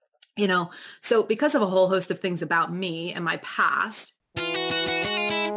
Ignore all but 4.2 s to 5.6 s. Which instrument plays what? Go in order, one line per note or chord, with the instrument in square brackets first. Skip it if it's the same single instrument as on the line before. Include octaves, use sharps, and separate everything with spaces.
[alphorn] E3 [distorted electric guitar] F4
[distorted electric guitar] F#4
F#4
F#4
[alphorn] G#3 [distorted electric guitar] F#4
[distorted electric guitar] F4
E4